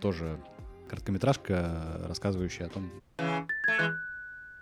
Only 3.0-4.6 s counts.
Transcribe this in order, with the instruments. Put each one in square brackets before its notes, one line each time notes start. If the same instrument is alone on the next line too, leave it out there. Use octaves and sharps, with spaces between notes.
[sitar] C#3 E3
[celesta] A6
[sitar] A3 [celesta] G#6
[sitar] E3 G#3 [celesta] F#6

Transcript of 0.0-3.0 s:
тоже короткометражка, рассказывающая о том,